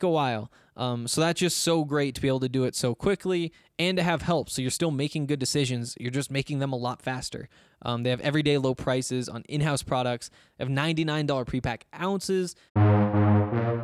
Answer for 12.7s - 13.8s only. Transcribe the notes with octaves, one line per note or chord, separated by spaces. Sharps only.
G#2
G#2
A#2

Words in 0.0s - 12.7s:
a while. Um, so that's just so great to be able to do it so quickly and to have help. So you're still making good decisions. You're just making them a lot faster. Um, they have everyday low prices on in-house products. They have $99 pre-pack ounces,